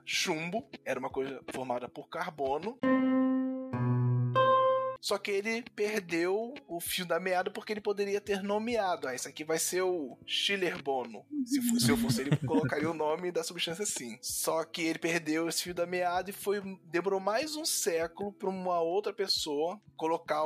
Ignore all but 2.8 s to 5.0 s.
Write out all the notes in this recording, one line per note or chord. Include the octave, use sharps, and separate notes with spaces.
C4
B2
C5